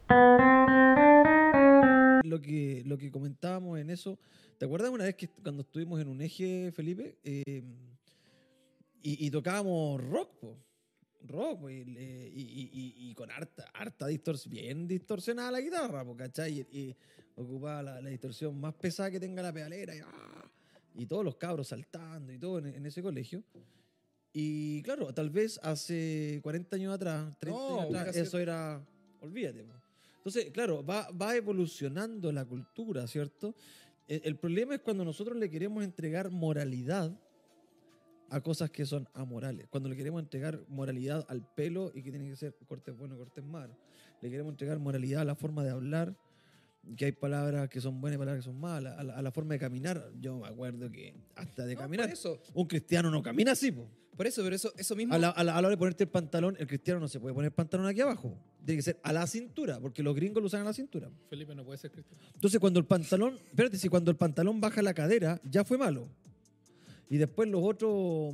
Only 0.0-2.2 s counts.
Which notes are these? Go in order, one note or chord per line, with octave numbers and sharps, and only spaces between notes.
B3
C4
C4
D4
D#4
C#4
C4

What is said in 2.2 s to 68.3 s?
lo, que, lo que comentábamos en eso, ¿te acuerdas una vez que cuando estuvimos en un eje, Felipe? Eh, y, y tocábamos rock, po. Rock, y, le- y- y- y- y con harta, harta distorsión, bien distorsionada la guitarra, po, ¿cachai? Y, ocupaba la, la distorsión más pesada que tenga la pedalera, y, ¡ah! y todos los cabros saltando y todo en, en ese colegio. Y claro, tal vez hace 40 años atrás, 30 No, años atrás, eso era. Olvídate. po. Entonces, claro, va, va evolucionando la cultura, ¿cierto? El, el problema es cuando nosotros le queremos entregar moralidad a cosas que son amorales. Cuando le queremos entregar moralidad al pelo y que tiene que ser cortes buenos, cortes malos. Le queremos entregar moralidad a la forma de hablar, que hay palabras que son buenas y palabras que son malas, a la, a la forma de caminar. Yo me acuerdo que hasta de No, caminar, por eso. un cristiano no camina así, po. Por eso, pero eso, eso mismo... A la, a la- a la hora de ponerte el pantalón, el cristiano no se puede poner pantalón aquí abajo. Tiene que ser a la cintura, porque los gringos lo usan a la cintura. Felipe no puede ser cristiano. Entonces, cuando el pantalón, espérate, si cuando el pantalón baja la cadera, ya fue malo. Y después los otros